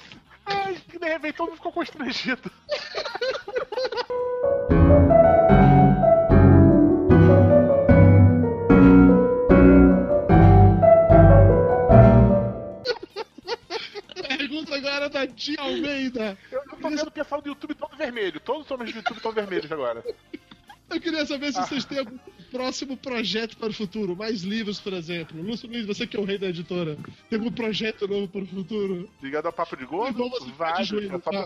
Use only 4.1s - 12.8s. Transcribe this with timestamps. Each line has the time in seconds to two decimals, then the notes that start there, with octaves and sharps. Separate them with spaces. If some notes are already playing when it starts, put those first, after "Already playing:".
Already playing: B4
4.43 C#5
4.69 F#1 E2 C#3
4.89 D5
5.10 E5
5.24 F#5
5.29 E5
5.49 F#1 F#2 C#3 G3 F#5
5.76 F#5
6.02 E5
6.29 F#1 F#2 C#3 G3 F#4
6.50 E4
6.70 D4
6.89 F#4
7.09 G2 E3 B3 F#4
7.29 C#5
7.50 D5
7.69 C#5
7.89 G2 E3 B3 C#5
8.43 A#4
8.69 B1 B2 F#3 C#4 A#4
9.09 B4
9.49 B1 B2 F#3 C#4 C#5
9.69 D5
9.89 C#5
10.09 D5
10.29 G1 G2 E3 G3 F#5
10.56 F#5
10.82 E5
11.09 G1 G2 E3 G3 E5
11.30 C#5
11.50 B4
11.69 F#5
11.89 B1 A#2 G3 E5
12.30 D5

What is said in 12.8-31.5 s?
Pergunta agora da Tia Almeida. Eu, eu tô vendo o pessoal do YouTube todo vermelho. Todos os homens do YouTube estão vermelhos agora. Eu queria saber se vocês têm algum próximo projeto para o futuro. Mais livros, por exemplo. Lúcio Luiz, você que é o rei da editora. Tem algum projeto novo para o futuro? Ligado ao papo de gordo? Fica de Vai, joelho, é só tá?